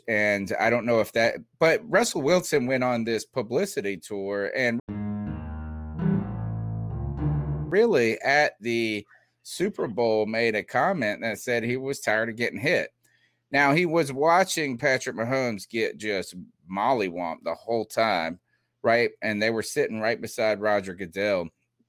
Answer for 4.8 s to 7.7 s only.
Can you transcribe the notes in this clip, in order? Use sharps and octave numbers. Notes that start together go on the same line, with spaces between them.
G#2
D#2
E3 G3
A1 A2
C#2
C#2 D3 D#3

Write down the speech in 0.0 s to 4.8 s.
And I don't know if that, but Russell Wilson went on this publicity tour and